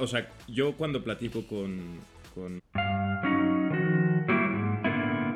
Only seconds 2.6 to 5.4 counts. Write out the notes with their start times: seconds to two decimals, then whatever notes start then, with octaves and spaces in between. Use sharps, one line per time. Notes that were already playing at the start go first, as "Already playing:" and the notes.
2.75 G2 F5
3.23 F#3 C#4 D#4
3.70 D#3 F3 F#4
4.29 F#3 G3 A#3 D#4 E4
4.53 G#2
4.84 A#2 D3 A#3 B3 E4